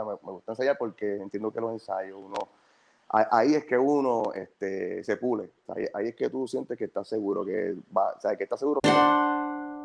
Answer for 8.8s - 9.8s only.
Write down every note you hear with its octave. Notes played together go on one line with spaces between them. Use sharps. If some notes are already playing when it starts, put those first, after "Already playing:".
D4 C5 F#5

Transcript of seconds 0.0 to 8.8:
me, gusta ensayar porque entiendo que los ensayos uno ahí es que uno este, se pule, ahí, es que tú sientes que estás seguro, que va, o sea, que estás seguro